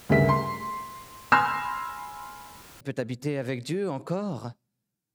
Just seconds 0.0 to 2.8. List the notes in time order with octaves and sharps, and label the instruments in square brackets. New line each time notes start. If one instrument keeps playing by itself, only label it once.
[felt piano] D2 G2 C#3 A#4 E5 B6
C6
G#5 B5 C6 E6 F6 A#6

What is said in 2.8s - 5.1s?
peut habiter avec Dieu encore